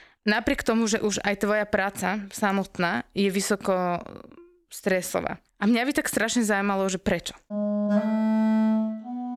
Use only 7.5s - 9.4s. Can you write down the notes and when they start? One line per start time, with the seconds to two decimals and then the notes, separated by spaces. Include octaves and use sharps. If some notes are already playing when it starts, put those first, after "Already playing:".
Already playing: G#3
7.89 G#3
7.97 A3
9.02 B3